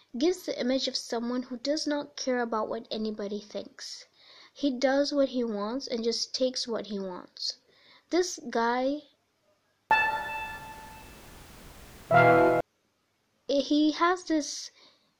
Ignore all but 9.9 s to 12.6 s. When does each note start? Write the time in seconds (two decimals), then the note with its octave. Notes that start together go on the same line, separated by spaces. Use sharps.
9.91 A5
12.11 B2 E3 E5 F5